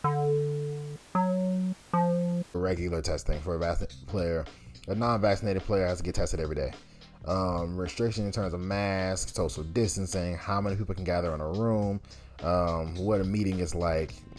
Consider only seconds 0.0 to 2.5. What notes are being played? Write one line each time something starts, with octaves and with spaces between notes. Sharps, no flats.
D3
F#3
F3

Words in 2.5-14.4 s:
regular testing for a player. A non-vaccinated player has to get tested every day. Um, restriction in terms of masks, social distancing, how many people can gather in a room, um, what a meeting is like,